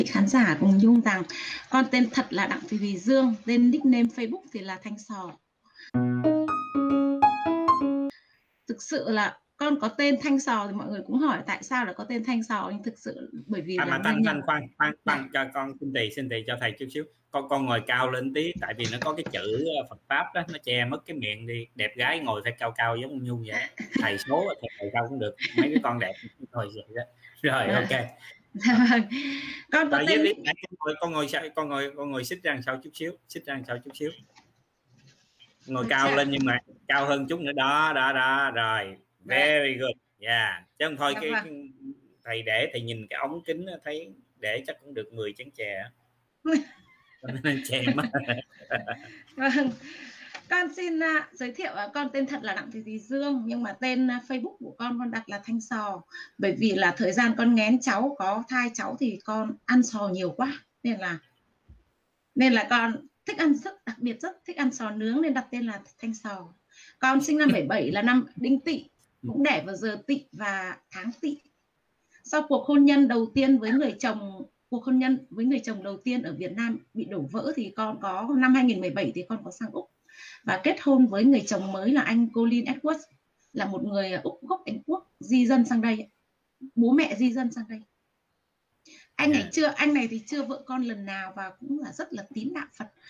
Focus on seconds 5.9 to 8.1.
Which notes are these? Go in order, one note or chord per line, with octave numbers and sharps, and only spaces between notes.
B2
D#4
D#6
C#4
C#4
G#5
E4
C6
C#4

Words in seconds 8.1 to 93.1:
Thực sự là con có tên Thanh Sò thì mọi người cũng hỏi tại sao lại có tên Thanh Sò nhưng thực sự bởi vì à, là mà Thanh Thanh khoan khoan khoan cho con xin tì xin tì cho thầy chút xíu. Con con ngồi cao lên tí tại vì nó có cái chữ ờ, Phật pháp đó nó che mất cái miệng đi. Đẹp gái ngồi phải cao cao giống Nhung vậy. Thầy số thầy cao cũng được. Mấy cái con đẹp thôi vậy đó. Rồi. ok. Con có tên con ngồi con ngồi con ngồi xích ra sau chút xíu xích ra sau chút xíu. Ngồi cao lên nhưng mà cao hơn chút nữa. Đó đó đó rồi. Very good. Yeah. Chứ không thôi dạ cái, cái thầy để thầy nhìn cái ống kính thấy để chắc cũng được 10 chén chè chè mất vâng con xin uh, giới thiệu uh, con tên thật là đặng thị thùy dương nhưng mà tên uh, facebook của con con đặt là thanh sò. Bởi vì là thời gian con ngén cháu có thai cháu thì con ăn sò nhiều quá nên là nên là con thích ăn rất đặc biệt rất thích ăn sò nướng nên đặt tên là thanh sò. Con sinh năm 77 là năm đinh tỵ cũng đẻ vào giờ tỵ và tháng tỵ. Sau cuộc hôn nhân đầu tiên với người chồng cuộc hôn nhân với người chồng đầu tiên ở Việt Nam bị đổ vỡ thì con có năm 2017 thì con có sang Úc và kết hôn với người chồng mới là anh Colin Edwards là một người úc gốc Anh Quốc di dân sang đây. Bố mẹ di dân sang đây. Anh này chưa anh này thì chưa vợ con lần nào và cũng là rất là tín đạo Phật